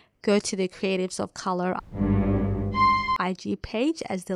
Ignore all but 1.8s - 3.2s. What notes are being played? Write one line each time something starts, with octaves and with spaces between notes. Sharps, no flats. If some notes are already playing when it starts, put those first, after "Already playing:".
G#1 G2
C6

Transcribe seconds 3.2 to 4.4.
IG page as the